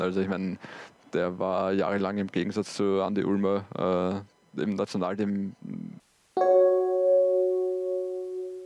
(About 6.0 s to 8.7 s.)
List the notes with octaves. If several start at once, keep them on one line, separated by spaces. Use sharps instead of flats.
F#4 C#5